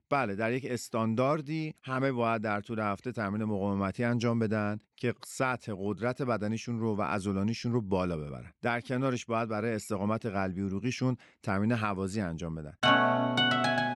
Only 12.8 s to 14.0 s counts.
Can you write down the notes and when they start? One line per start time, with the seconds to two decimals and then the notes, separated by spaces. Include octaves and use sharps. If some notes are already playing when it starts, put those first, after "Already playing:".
12.83 B2 A3 C#4 F#5
13.37 F#5
13.51 E5
13.64 G#5
13.78 G#5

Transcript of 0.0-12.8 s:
بله در یک استانداردی همه باید در طول هفته تمرین مقاومتی انجام بدن که سطح قدرت بدنیشون رو و عضلانیشون رو بالا ببرن. در کنارش باید برای استقامت عضلات قلبی عروقیشون تمرین هوازی انجام بدن.